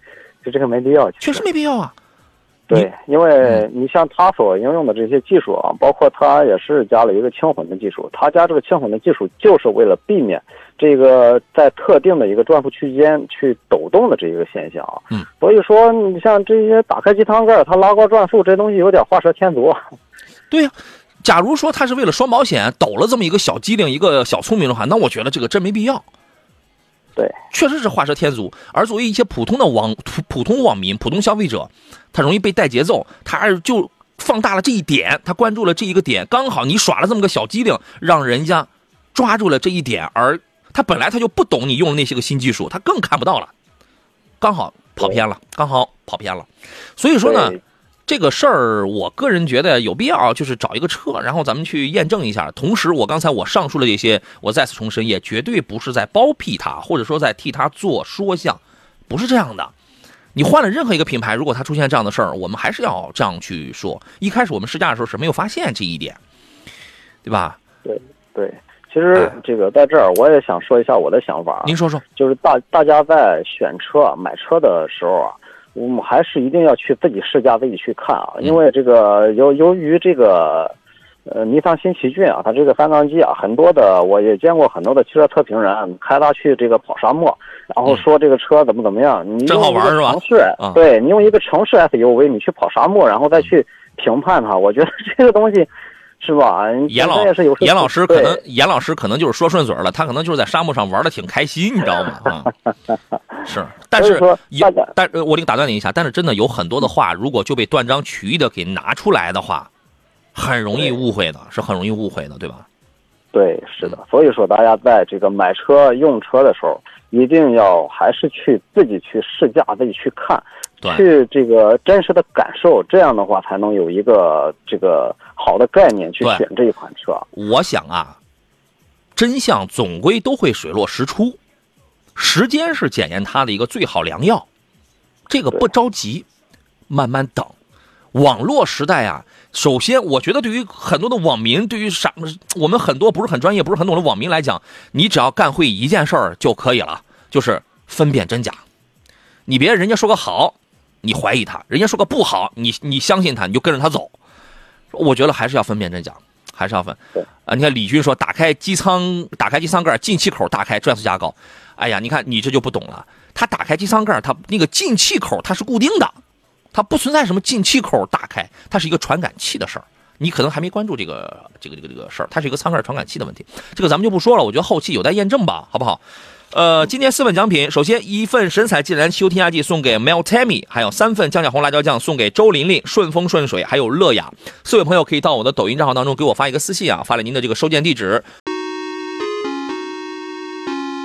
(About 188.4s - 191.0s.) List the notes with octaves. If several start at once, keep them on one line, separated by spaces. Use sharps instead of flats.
D#4 F#4
F4 G#4
C#4 F4
D#4 F#4
C#4 F4